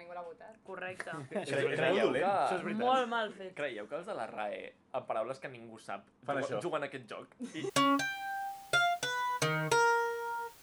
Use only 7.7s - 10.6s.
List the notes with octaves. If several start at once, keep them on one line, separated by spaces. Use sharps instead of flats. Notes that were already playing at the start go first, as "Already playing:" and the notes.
C#4
G5
F5
B4
D#3
A#4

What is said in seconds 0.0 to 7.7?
ningú l'ha votat. Correcte. És, és dolent. Això és que... veritat. molt mal fet. Creieu que els de la RAE, amb paraules que ningú sap, Fan juguen, això. juguen a aquest joc? I,